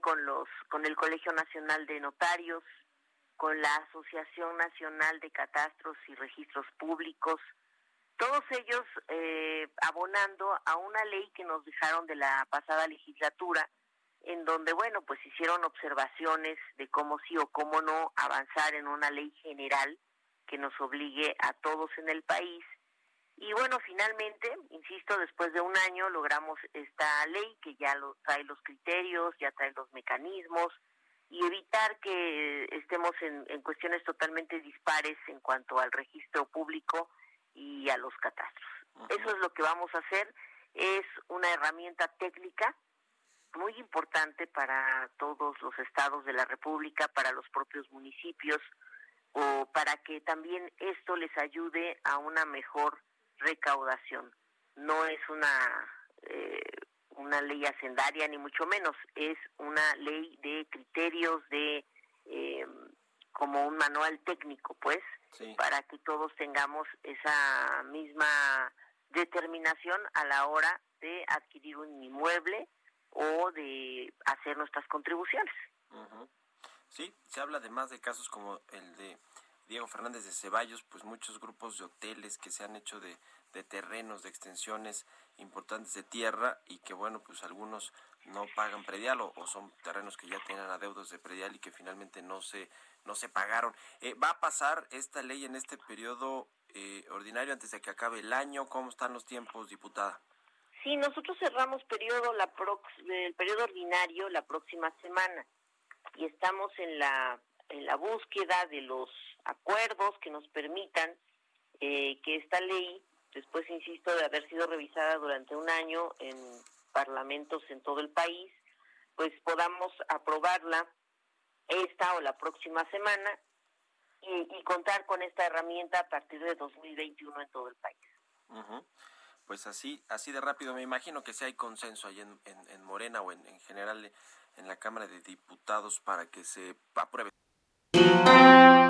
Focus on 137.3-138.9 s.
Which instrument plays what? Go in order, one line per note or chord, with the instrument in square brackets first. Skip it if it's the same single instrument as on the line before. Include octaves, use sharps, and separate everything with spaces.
[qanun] F3 F#3 F#4
[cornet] C4 [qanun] C5 G5 D6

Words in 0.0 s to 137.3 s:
con los, con el Colegio Nacional de Notarios, con la Asociación Nacional de Catastros y Registros Públicos, todos ellos eh, abonando a una ley que nos dejaron de la pasada legislatura, en donde, bueno, pues hicieron observaciones de cómo sí o cómo no avanzar en una ley general que nos obligue a todos en el país. Y bueno, finalmente, insisto, después de un año logramos esta ley que ya lo, trae los criterios, ya trae los mecanismos y evitar que estemos en, en cuestiones totalmente dispares en cuanto al registro público y a los catastros. Eso es lo que vamos a hacer. Es una herramienta técnica muy importante para todos los estados de la República, para los propios municipios, o para que también esto les ayude a una mejor recaudación. No es una eh, una ley hacendaria ni mucho menos, es una ley de criterios de eh, como un manual técnico, pues, para que todos tengamos esa misma determinación a la hora de adquirir un inmueble o de hacer nuestras contribuciones. Sí, se habla además de casos como el de Diego Fernández de Ceballos, pues muchos grupos de hoteles que se han hecho de, terrenos, de extensiones importantes de tierra y que bueno, pues algunos no pagan predial o, son terrenos que ya tienen adeudos de predial y que finalmente no se, no se pagaron. Eh, ¿Va a pasar esta ley en este periodo eh, ordinario antes de que acabe el año? ¿Cómo están los tiempos, diputada? Sí, nosotros cerramos periodo la el periodo ordinario la próxima semana y estamos en la en la búsqueda de los acuerdos que nos permitan eh, que esta ley, después insisto de haber sido revisada durante un año en parlamentos en todo el país, pues podamos aprobarla esta o la próxima semana y, contar con esta herramienta a partir de 2021 en todo el país. Pues así, así de rápido, me imagino que si hay consenso ahí en, en, Morena o en, en general en la Cámara de Diputados para que se apruebe